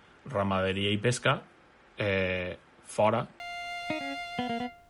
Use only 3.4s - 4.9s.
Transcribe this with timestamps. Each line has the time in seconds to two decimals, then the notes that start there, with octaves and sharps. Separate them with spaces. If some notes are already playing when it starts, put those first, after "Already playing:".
Already playing: F5
3.90 D#4
4.01 C#4
4.39 B3
4.49 A#3
4.60 B3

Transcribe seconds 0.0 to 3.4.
Ramaderia i Pesca, eh, fora